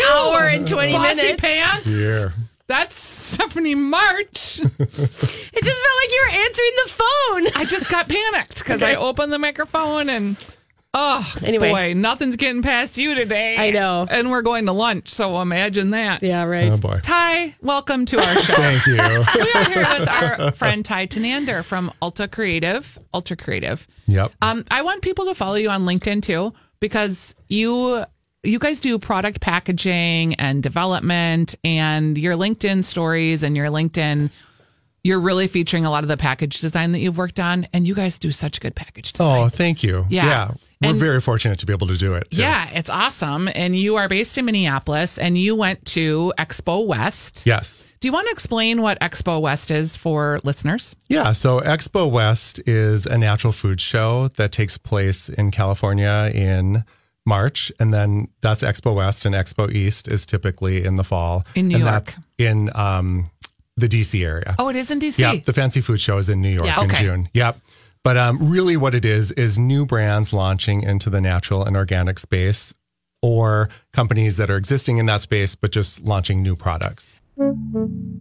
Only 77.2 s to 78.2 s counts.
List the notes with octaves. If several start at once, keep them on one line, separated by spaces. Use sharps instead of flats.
E2 C#3 A3 C#4
A2 F#3 A3 B3 A4